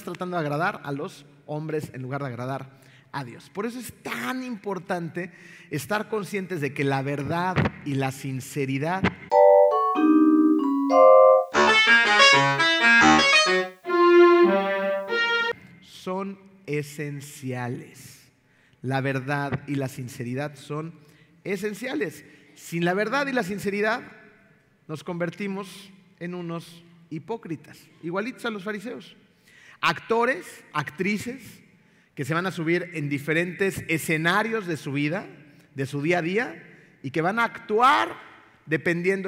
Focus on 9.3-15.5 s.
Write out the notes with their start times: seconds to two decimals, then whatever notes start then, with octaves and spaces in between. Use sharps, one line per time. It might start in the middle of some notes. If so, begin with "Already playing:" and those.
9.31 B4 D5 G5 A5 A#5
9.71 A4 F#5 C#6
9.95 B3 D4 D#4 G4
10.59 C#4 B5
10.90 C5 D#5 F5 F#5 C6 D6
11.54 D2
11.67 A4
11.86 A#3
12.05 G#3
12.20 C#5
12.33 C#3
12.58 E4
12.80 A#3
13.01 D#2
13.19 C#5
13.33 D#5
13.45 F#3
13.88 F4
14.47 G3
15.10 A#4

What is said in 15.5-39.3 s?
son esenciales. La verdad y la sinceridad son esenciales. Sin la verdad y la sinceridad nos convertimos en unos hipócritas, igualitos a los fariseos. Actores, actrices, que se van a subir en diferentes escenarios de su vida, de su día a día, y que van a actuar dependiendo